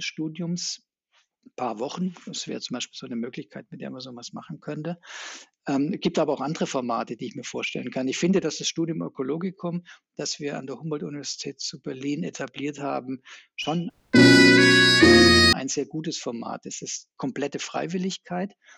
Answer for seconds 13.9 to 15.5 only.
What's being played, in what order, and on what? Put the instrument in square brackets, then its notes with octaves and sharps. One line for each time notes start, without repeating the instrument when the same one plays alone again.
[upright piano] B2 F#3 C#4 F4 [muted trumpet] B4
[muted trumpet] C#5
[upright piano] F2 F3 A#3 [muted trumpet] D#5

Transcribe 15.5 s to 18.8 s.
ein sehr gutes Format ist. Es ist komplette Freiwilligkeit.